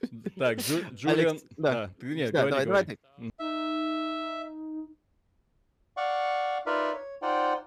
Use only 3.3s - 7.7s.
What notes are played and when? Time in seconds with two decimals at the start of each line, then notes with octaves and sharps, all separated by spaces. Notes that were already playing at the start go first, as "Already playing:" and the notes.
3.39 D#4 E5
5.97 D5 F5 F#5 C#6
6.66 D#4 F4 A#4 B4 D5 E5
6.93 C#5
7.22 D#4 F4 C5 D5 F#5 G5